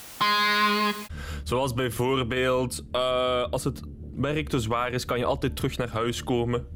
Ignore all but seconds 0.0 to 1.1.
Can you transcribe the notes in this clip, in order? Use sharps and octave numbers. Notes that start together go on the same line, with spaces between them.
G#3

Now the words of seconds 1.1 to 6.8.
bij- zoals bijvoorbeeld, eh, als het werk te zwaar is, kan je altijd terug naar huis komen.